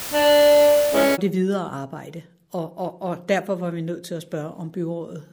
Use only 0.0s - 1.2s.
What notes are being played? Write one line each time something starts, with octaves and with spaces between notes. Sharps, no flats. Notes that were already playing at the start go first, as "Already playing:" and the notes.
D4
E3 G#3 C#4